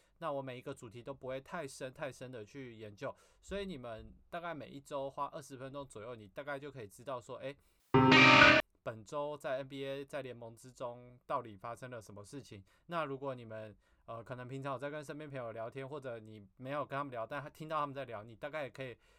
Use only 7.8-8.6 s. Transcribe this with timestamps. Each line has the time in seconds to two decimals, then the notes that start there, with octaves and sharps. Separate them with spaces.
7.94 C3
8.12 D#4 D5
8.41 F#6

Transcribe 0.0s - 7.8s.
那我每一个主题都不会太深太深的去研究，所以你们大概每一周花二十分钟左右，你大概就可以知道说，诶。